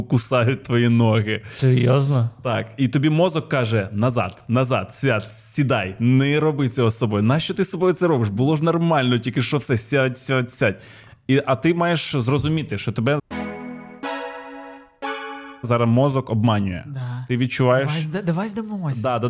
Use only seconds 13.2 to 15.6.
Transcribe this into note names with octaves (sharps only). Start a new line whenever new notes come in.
E2 G#3 B3 C#7
C#4 B4 E5 G#5 A#5
C#4 A4 G#5 C#6 D6 F#6